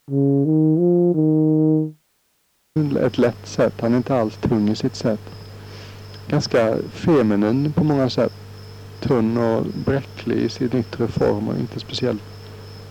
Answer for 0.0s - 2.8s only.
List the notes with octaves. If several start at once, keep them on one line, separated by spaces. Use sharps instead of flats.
C#3
D#3
F3
D#3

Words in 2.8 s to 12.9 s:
ett lätt sätt. Han är inte alls tung i sitt sätt. Ganska feminin på många sätt. Tunn och bräcklig i sin yttre form och inte speciellt